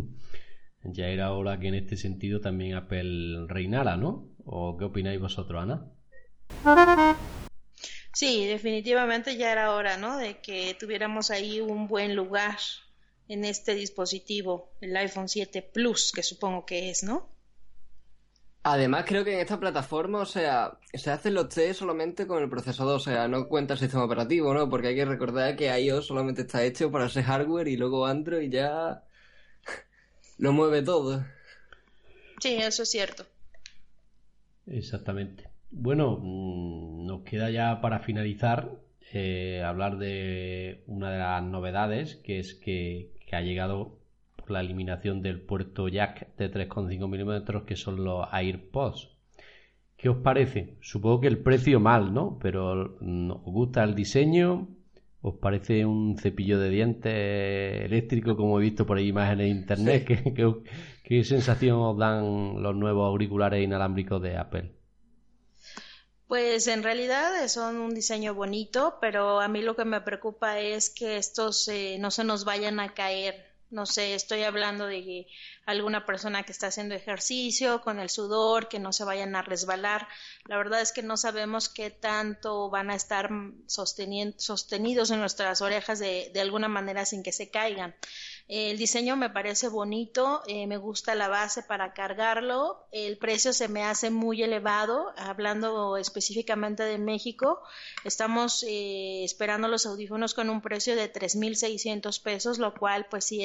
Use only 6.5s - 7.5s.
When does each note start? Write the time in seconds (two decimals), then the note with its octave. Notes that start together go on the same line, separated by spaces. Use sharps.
6.65 D4
6.76 F4
6.86 F4
6.97 D#4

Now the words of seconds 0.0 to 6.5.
ya era hora que en este sentido también Apple reinara, ¿no? ¿O qué opináis vosotros, Ana?